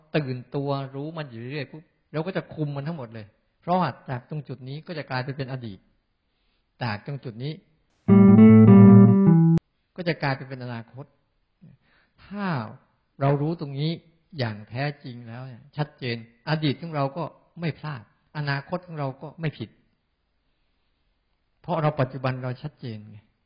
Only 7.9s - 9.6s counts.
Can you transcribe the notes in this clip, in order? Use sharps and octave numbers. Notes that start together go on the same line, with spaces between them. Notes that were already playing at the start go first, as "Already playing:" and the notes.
A2 G3
A2
A3
A2
A#2 G3
A#2
G3
E3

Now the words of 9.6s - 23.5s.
ก็จะกลายไปเป็นอนาคตถ้าเรารู้ตรงนี้อย่างแท้จริงแล้วชัดเจนอดีตของเราก็ไม่พลาดอนาคตของเราก็ไม่ผิดเพราะเราปัจจุบันเราชัดเจนไง